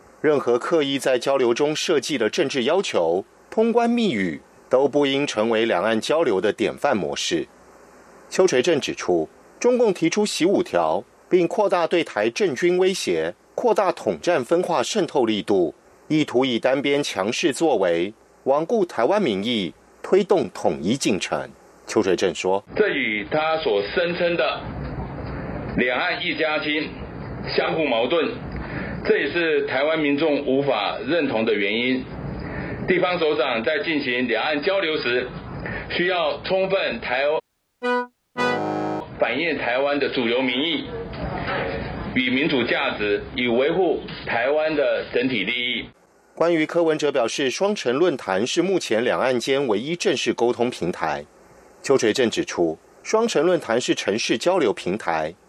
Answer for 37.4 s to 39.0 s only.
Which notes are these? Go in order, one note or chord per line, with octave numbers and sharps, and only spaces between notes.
B3 B4
G#2 D#3 F#3 B3 B4